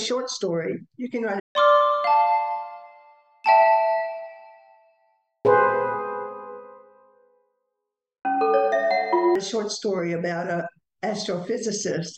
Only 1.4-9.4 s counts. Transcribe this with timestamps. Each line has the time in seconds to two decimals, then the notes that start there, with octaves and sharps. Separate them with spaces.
1.55 D5 C6 D6 F6
2.04 F5 A5
3.44 E5 G5 A5 E7
5.45 G#4 B4 C5
8.25 C#4
8.41 A4
8.54 C#5
8.72 E5
8.91 F#5
9.13 F4